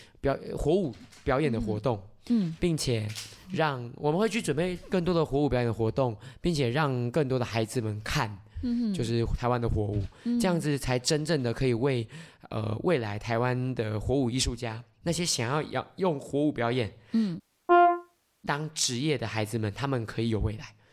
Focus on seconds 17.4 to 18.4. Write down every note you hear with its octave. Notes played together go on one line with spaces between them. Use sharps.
F4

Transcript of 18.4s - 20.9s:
当职业的孩子们，他们可以有未来。